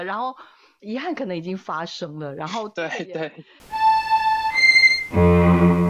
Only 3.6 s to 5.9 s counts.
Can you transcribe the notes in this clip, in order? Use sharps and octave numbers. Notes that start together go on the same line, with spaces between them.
A5
C7
F2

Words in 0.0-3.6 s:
然后。遗憾可能已经发生了，然后 对对，